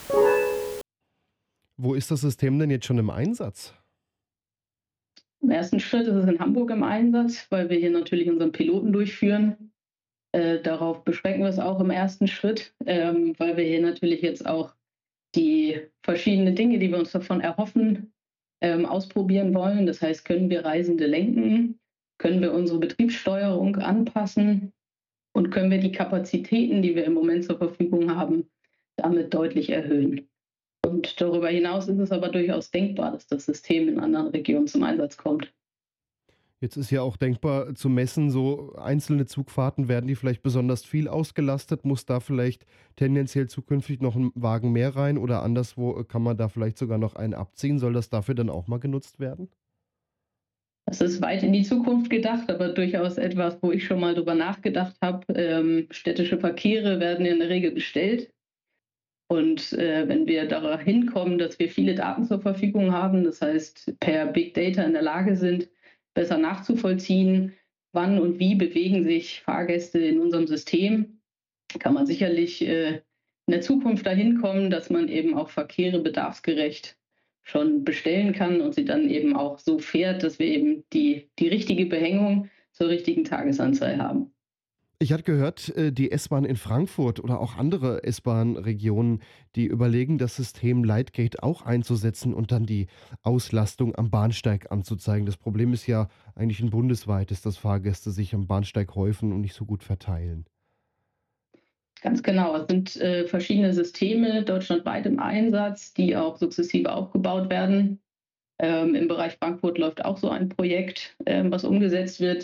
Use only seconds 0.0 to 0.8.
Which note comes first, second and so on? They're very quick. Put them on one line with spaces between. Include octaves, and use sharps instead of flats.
C#5 G#4 A#5 B4 A5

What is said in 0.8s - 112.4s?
Wo ist das System denn jetzt schon im Einsatz? Im ersten Schritt ist es in Hamburg im Einsatz, weil wir hier natürlich unseren Piloten durchführen. Äh, darauf beschränken wir es auch im ersten Schritt, ähm, weil wir hier natürlich jetzt auch die verschiedenen Dinge, die wir uns davon erhoffen, ähm, ausprobieren wollen. Das heißt, können wir Reisende lenken? Können wir unsere Betriebssteuerung anpassen? Und können wir die Kapazitäten, die wir im Moment zur Verfügung haben, damit deutlich erhöhen? Und darüber hinaus ist es aber durchaus denkbar, dass das System in anderen Regionen zum Einsatz kommt. Jetzt ist ja auch denkbar zu messen, so einzelne Zugfahrten werden die vielleicht besonders viel ausgelastet, muss da vielleicht tendenziell zukünftig noch ein Wagen mehr rein oder anderswo kann man da vielleicht sogar noch einen abziehen. Soll das dafür dann auch mal genutzt werden? Das ist weit in die Zukunft gedacht, aber durchaus etwas, wo ich schon mal drüber nachgedacht habe. Ähm, städtische Verkehre werden in der Regel bestellt. Und äh, wenn wir dahin kommen, dass wir viele Daten zur Verfügung haben, das heißt per Big Data in der Lage sind, besser nachzuvollziehen, wann und wie bewegen sich Fahrgäste in unserem System, kann man sicherlich äh, in der Zukunft dahin kommen, dass man eben auch Verkehre bedarfsgerecht schon bestellen kann und sie dann eben auch so fährt, dass wir eben die, die richtige Behängung zur richtigen Tagesanzahl haben. Ich hatte gehört, äh, die S-Bahn in Frankfurt oder auch andere S-Bahn-Regionen, die überlegen, das System Lightgate auch einzusetzen und dann die Auslastung am Bahnsteig anzuzeigen. Das Problem ist ja eigentlich ein bundesweites, dass Fahrgäste sich am Bahnsteig häufen und nicht so gut verteilen. Ganz genau. Es sind äh, verschiedene Systeme deutschlandweit im Einsatz, die auch sukzessive aufgebaut werden. Ähm, Im Bereich Frankfurt läuft auch so ein Projekt, ähm, was umgesetzt wird.